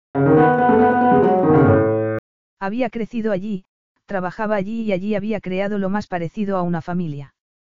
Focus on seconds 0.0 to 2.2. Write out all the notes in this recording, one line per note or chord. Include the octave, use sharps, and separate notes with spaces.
C#3
D#3
B3
B3
A3
B3
B3
B3
G#3
F#3
D#3
B2
C#3
A2